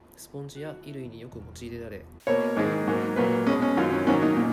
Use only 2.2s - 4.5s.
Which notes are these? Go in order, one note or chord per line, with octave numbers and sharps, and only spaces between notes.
B2 A#3 C#5
G#2 D#3 G#3
G#2 F#3 A#3
A#2 F#3 A#3 B4
B2 G#3 C#4
C#4
F#2 D#3 F#3 F4
C#4
G#2 D#3 F#3 A#3 C#4
D#4
A#2